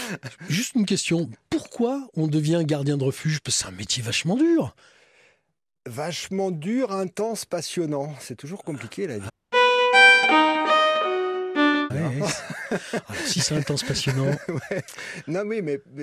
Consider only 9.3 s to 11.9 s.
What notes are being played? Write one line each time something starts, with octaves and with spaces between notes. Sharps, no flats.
B4
G5
D#4
D#5
F#4
D4